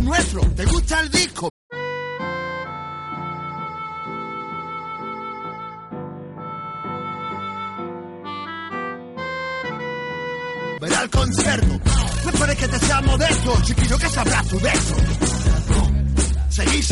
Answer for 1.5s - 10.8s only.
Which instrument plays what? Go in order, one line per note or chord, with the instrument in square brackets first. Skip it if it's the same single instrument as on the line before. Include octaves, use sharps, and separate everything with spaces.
[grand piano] G1 [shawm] B4
[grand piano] F2 D3 [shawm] C5
[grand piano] G1 [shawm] A4
[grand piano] F2 D3
E2
C3 E3 A3
E2
C3 E3 A3
A1
G2 D3 F3 B3
[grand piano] A1 [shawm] A4
[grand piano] G2 D3 F3 B3
G2
F3 B3 F4
[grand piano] G2 [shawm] D4
[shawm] E4
[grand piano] F3 B3 F4 [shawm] G4
[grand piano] E2 [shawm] C5
[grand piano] D3 F3 A3 [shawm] B4
[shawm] A4
B4
[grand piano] E2
D3 F3 A3